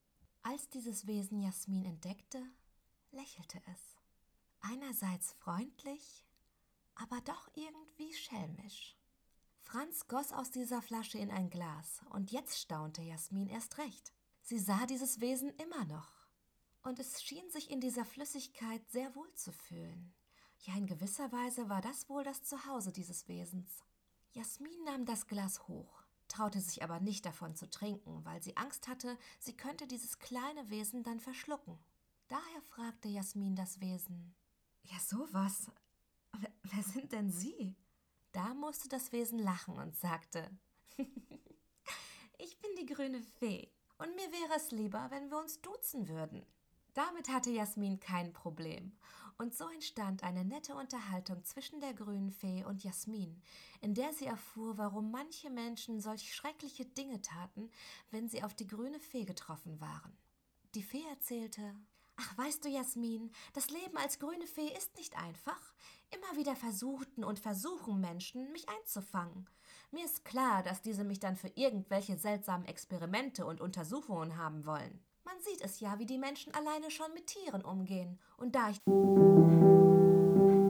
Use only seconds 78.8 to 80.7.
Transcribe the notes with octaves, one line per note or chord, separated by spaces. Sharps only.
G3
G3
G3
E3
E3
G3
G3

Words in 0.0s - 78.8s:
Als dieses Wesen Jasmin entdeckte, lächelte es. Einerseits freundlich, aber doch irgendwie schelmisch. Franz goss aus dieser Flasche in ein Glas, und jetzt staunte Jasmin erst recht. Sie sah dieses Wesen immer noch. Und es schien sich in dieser Flüssigkeit sehr wohl zu fühlen. Ja, in gewisser Weise war das wohl das Zuhause dieses Wesens. Jasmin nahm das Glas hoch, traute sich aber nicht davon zu trinken, weil sie Angst hatte, sie könnte dieses kleine Wesen dann verschlucken. Daher fragte Jasmin das Wesen: Ja, sowas. Wer, wer sind denn Sie? Da musste das Wesen lachen und sagte: Ich bin die grüne Fee, und mir wäre es lieber, wenn wir uns duzen würden. Damit hatte Jasmin kein Problem. Und so entstand eine nette Unterhaltung zwischen der grünen Fee und Jasmin, in der sie erfuhr, warum manche Menschen solch schreckliche Dinge taten, wenn sie auf die grüne Fee getroffen waren. Die Fee erzählte, Ach, weißt du, Jasmin, das Leben als grüne Fee ist nicht einfach. Immer wieder versuchten und versuchen Menschen, mich einzufangen. Mir ist klar, dass diese mich dann für irgendwelche seltsamen Experimente und Untersuchungen haben wollen. Man sieht es ja, wie die Menschen alleine schon mit Tieren umgehen, und da ich